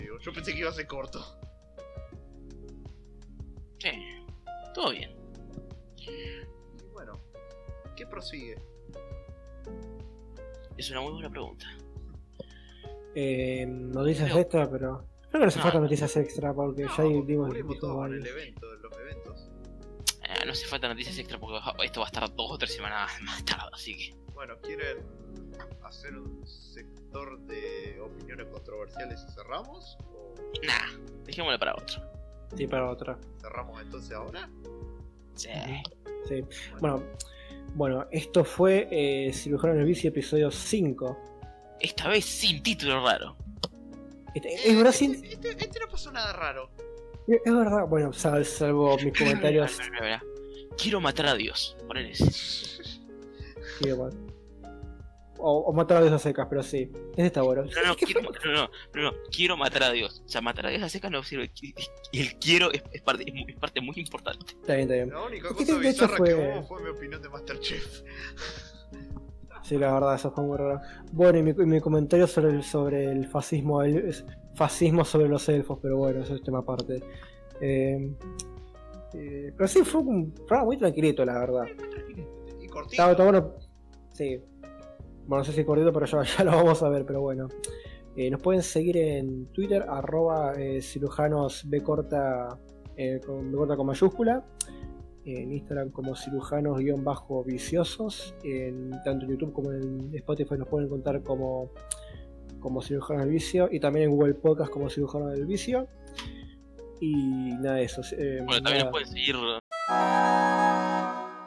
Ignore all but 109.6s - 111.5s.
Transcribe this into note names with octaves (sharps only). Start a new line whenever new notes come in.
E5
F#3 B3 D#4 G#5
G5
G#5
G#5
G#5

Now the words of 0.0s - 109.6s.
digo. Yo pensé que iba a ser corto. Sí, todo bien. Y bueno, ¿qué prosigue? Es una muy buena pregunta. Eh, noticias extra, pero creo que no hace No. falta noticias extra porque ya No, dimos todo con el evento, los eventos. Eh, no hace falta noticias extra porque esto va a estar dos o tres semanas más tarde, así que. Bueno, ¿quieren hacer un sector de opiniones controversiales y cerramos? ¿O Nah, dejémoslo para otro. Sí, para otra. cerramos entonces ahora? Sí. Sí. Bueno, bueno, esto fue eh, Cirujano en el Bici, episodio 5. Esta vez sin título raro. Este- es verdad, sin- Este, este no pasó nada raro. es verdad, bueno, sal- salvo mis comentarios. Mira, mira, mira. Quiero matar a Dios. Ese. sí, bueno. o, o matar a Dios a secas, pero sí. Ese está bueno. No, no, quiero, no, no, no, no, quiero matar a Dios. O sea, matar a Dios a secas no sirve. Y el quiero es, es parte, es, muy- es parte muy importante. Está bien, está bien. La única cosa bizarra fue- que hubo fue mi opinión de Masterchef. Sí, la verdad, eso fue muy raro. Bueno, y mi, y mi comentario sobre el, sobre el fascismo, el fascismo sobre los elfos, pero bueno, eso es tema aparte. Eh, eh, pero sí, fue un programa muy tranquilito, la verdad. Y cortito. Está, está bueno. Sí. Bueno, no sé si cortito, pero ya, ya lo vamos a ver, pero bueno. Eh, nos pueden seguir en Twitter, arroba cirujanos B corta, con, B corta con mayúscula. En Instagram como cirujanos-viciosos. En, tanto en YouTube como en Spotify nos pueden encontrar como, como cirujanos del vicio. Y también en Google Podcast como cirujanos del vicio. Y nada de eso. eh, Bueno, también nos pueden seguir.